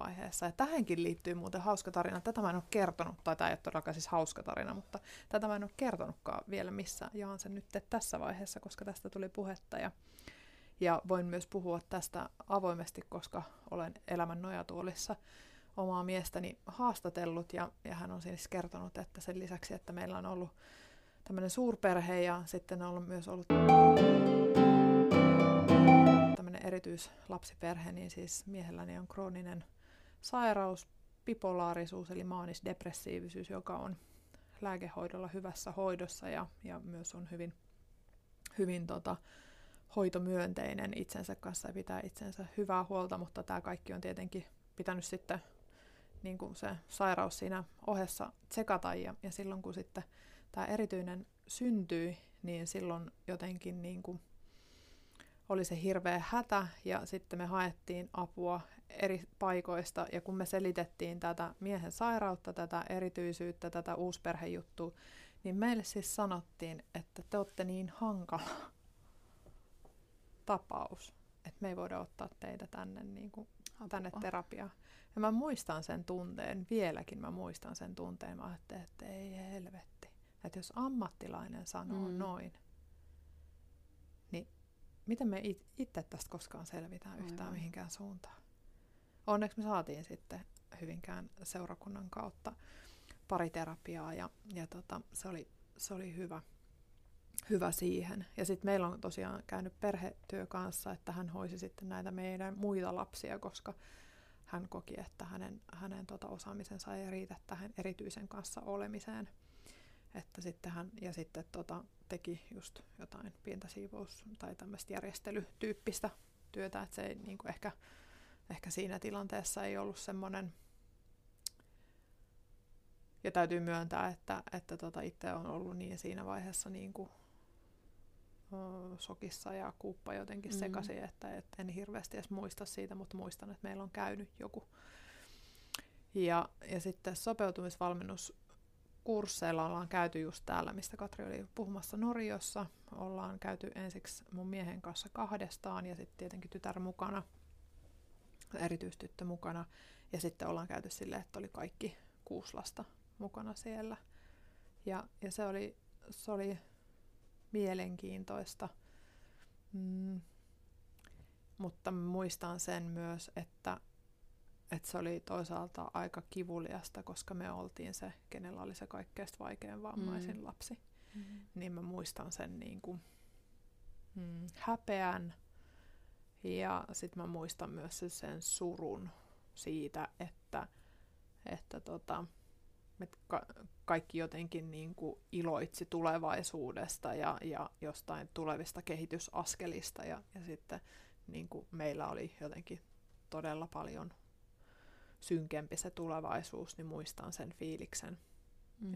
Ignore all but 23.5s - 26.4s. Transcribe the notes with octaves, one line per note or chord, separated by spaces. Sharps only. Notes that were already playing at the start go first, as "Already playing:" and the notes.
Already playing: E2 E3 A3 D4
G5
D3 G3 C4 D5
C5
D3 G3 C4
G2 E3 C4 E4 D5
D5
G2 E3 C4 E4 C5
G5
E5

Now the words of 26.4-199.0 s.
tämmöinen erityislapsiperhe, niin siis miehelläni on krooninen sairaus, bipolaarisuus eli maanisdepressiivisyys, joka on lääkehoidolla hyvässä hoidossa ja, ja myös on hyvin, hyvin tota, hoitomyönteinen itsensä kanssa ja pitää itsensä hyvää huolta, mutta tämä kaikki on tietenkin pitänyt sitten niin kuin se sairaus siinä ohessa tsekata ja, ja silloin kun sitten tämä erityinen syntyi, niin silloin jotenkin niin kuin oli se hirveä hätä ja sitten me haettiin apua eri paikoista. Ja kun me selitettiin tätä miehen sairautta, tätä erityisyyttä, tätä uusperhejuttua, niin meille siis sanottiin, että te olette niin hankala tapaus, että me ei voida ottaa teitä tänne, niin kuin, tänne terapiaan. Ja mä muistan sen tunteen, vieläkin mä muistan sen tunteen. Mä ajattelin, että ei helvetti. Että jos ammattilainen sanoo mm. noin, niin miten me itse tästä koskaan selvitään yhtään Aivan. mihinkään suuntaan? Onneksi me saatiin sitten Hyvinkään seurakunnan kautta pariterapiaa ja, ja tota, se oli se oli hyvä, hyvä siihen. Ja sitten meillä on tosiaan käynyt perhetyö kanssa, että hän hoisi sitten näitä meidän muita lapsia, koska hän koki, että hänen, hänen tota osaamisensa ei riitä tähän erityisen kanssa olemiseen. Että sitten hän, ja sitten tota, teki just jotain pientä siivous- tai tämmöistä järjestelytyyppistä työtä, että se ei niin kuin ehkä, ehkä siinä tilanteessa ei ollut semmoinen, ja täytyy myöntää, että, että tota itse on ollut niin siinä vaiheessa niin kuin, sokissa ja kuuppa jotenkin mm. sekaisin, että et en hirveästi edes muista siitä, mutta muistan, että meillä on käynyt joku. Ja, ja sitten sopeutumisvalmennus kursseilla ollaan käyty just täällä, mistä Katri oli puhumassa Norjossa. Ollaan käyty ensiksi mun miehen kanssa kahdestaan ja sitten tietenkin tytär mukana, erityistyttö mukana. Ja sitten ollaan käyty silleen, että oli kaikki kuusi lasta mukana siellä. Ja, ja se, oli, se oli mielenkiintoista. Mm. Mutta muistan sen myös, että että se oli toisaalta aika kivuliasta, koska me oltiin se, kenellä oli se kaikkein vaikein vammaisin mm. lapsi. Mm. Niin mä muistan sen niin kuin, mm, häpeän ja sitten mä muistan myös sen surun siitä, että, että tota, että ka- kaikki jotenkin niin kuin iloitsi tulevaisuudesta ja, ja jostain tulevista kehitysaskelista ja, ja sitten niin kuin meillä oli jotenkin todella paljon synkempi se tulevaisuus, niin muistan sen fiiliksen, mm.